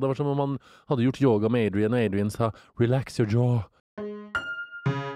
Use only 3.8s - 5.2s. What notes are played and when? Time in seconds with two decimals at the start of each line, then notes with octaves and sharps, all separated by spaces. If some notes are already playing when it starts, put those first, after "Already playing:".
3.98 G#3
4.35 F6
4.86 C#3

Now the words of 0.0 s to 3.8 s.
Det var som om han hadde gjort yoga med Adrian, og Adrian sa 'relax your jaw'.